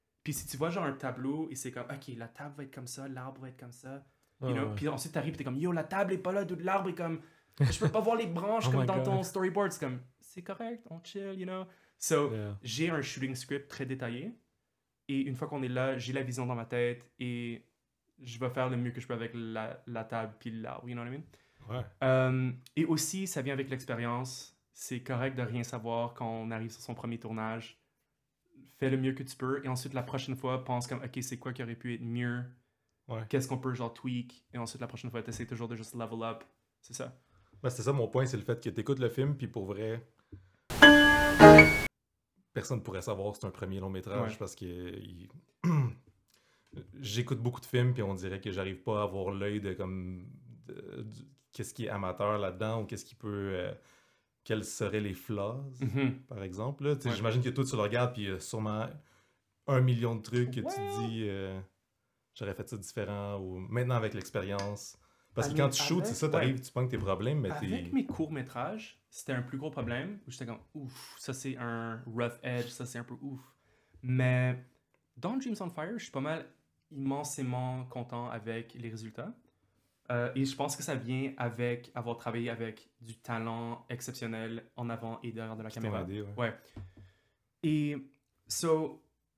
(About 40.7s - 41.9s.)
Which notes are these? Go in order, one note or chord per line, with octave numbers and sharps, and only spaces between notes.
D4 G#6 F#7
D#2 D#3 G#4 D#5
C#7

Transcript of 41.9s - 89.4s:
personne ne pourrait savoir que c'est un premier long métrage Ouais. parce que il- j'écoute beaucoup de films, puis on dirait que j'arrive pas à avoir l'œil de comme de- du- qu'est-ce qui est amateur là-dedans ou qu'est-ce qui peut. euh, quels seraient les flaws, Mhm. par exemple. Ouais. J'imagine que toi, tu le regardes, puis il y a sûrement un million de trucs que Ouais. tu dis euh, j'aurais fait ça différent ou maintenant avec l'expérience. Parce que Avec- quand tu shootes, c'est ça, avec- t'arrives, tu penses tes problèmes, mais Avec t'es. mes courts-métrages, c'était un plus gros problème où j'étais comme, ouf, ça c'est un rough edge, ça c'est un peu ouf. Mais dans Dreams on Fire, je suis pas mal immensément content avec les résultats. Euh, et je pense que ça vient avec avoir travaillé avec du talent exceptionnel en avant et derrière de la caméra. ouais. Ouais. Et, so,